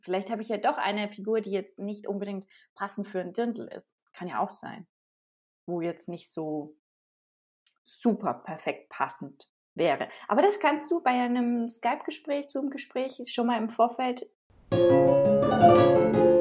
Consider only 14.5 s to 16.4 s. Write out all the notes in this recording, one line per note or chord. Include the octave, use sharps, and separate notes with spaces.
F3 C#5
C#3
C#3
G#3
D2 D5
F#5
F3 F5
D5
C#3 C#5
D2 A4
F3 G#4